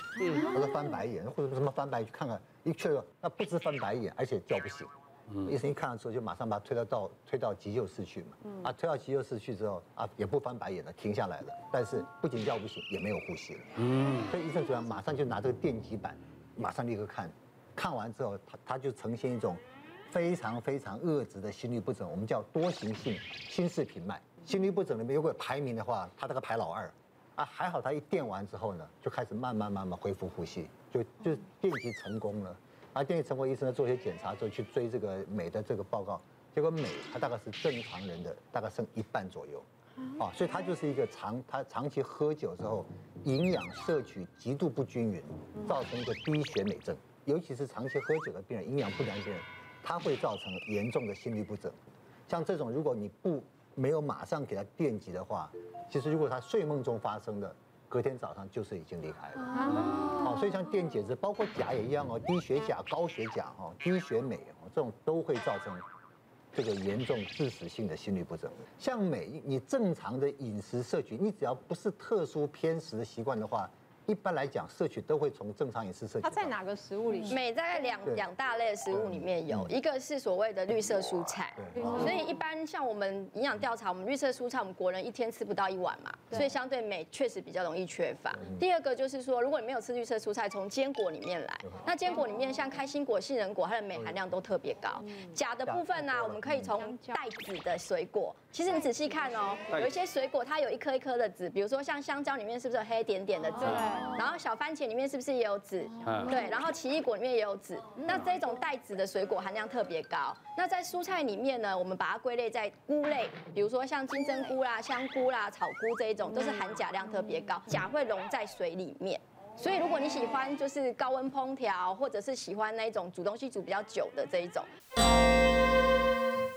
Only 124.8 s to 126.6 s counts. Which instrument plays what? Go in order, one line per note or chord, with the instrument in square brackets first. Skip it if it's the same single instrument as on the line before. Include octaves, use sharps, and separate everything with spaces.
[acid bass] A1 [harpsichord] A#3 G5 A#5 [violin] C5